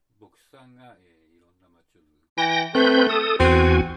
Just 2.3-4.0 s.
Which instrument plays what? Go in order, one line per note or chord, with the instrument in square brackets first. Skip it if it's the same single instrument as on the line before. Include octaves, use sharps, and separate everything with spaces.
[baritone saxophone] E3 [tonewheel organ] G5 A#6
[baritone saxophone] A3 [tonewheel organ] C4 B4 G6
[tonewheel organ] A4 D#6
[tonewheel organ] E2 F#4 G#5 [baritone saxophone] C4